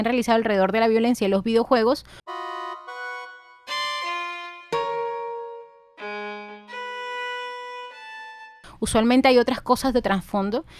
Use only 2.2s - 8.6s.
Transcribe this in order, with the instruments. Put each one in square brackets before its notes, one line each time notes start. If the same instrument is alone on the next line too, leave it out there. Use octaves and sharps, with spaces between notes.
[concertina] F4 F#4 D#5 B5
B4 F#5 C#6
[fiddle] D5 C6
F4
[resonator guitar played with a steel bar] A#4 C#5
[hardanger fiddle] G#3
B4
A5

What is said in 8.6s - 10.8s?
usualmente hay otras cosas de trasfondo,